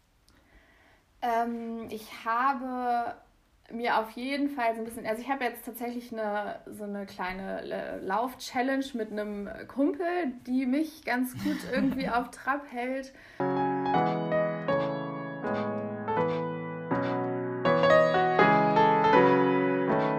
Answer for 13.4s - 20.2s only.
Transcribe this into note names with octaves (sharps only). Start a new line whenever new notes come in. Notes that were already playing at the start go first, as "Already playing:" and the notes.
Already playing: C#3 F#3 C#4 G#5
G#5
G#5
E3 G#3 B3 F#5
D#5
C#3 E3 A3 C#5
A2 G#3 B3
A4
E3 B3 B4
B2 F#3 C#4
E3 B3 C#5
C#5
D#5
F#4
C#3 E3 G#3 G#4
A4
A4
C#3 F#3 C#4 B4
D#3 A3 C#4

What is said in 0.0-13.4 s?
Ähm, ich habe mir auf jeden Fall so ein bisschen, also ich habe jetzt tatsächlich eine, so eine kleine Lauf-Challenge mit einem Kumpel, die mich ganz gut irgendwie auf Trab hält.